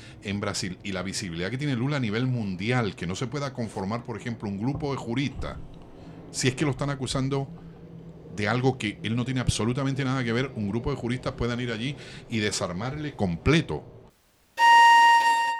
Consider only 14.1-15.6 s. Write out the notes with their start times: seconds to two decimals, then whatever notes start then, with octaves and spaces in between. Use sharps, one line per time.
14.58 A#5
15.22 A#5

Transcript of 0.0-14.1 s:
en Brasil y la visibilidad que tiene Lula a nivel mundial, que no se pueda conformar, por ejemplo, un grupo de juristas, si es que lo están acusando de algo que él no tiene absolutamente nada que ver, un grupo de juristas puedan ir allí y desarmarle completo